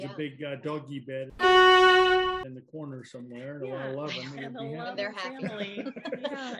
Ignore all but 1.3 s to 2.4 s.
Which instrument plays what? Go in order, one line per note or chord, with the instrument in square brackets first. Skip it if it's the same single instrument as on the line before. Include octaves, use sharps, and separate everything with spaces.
[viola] F#4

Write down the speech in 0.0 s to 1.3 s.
yeah. a big uh, doggy bed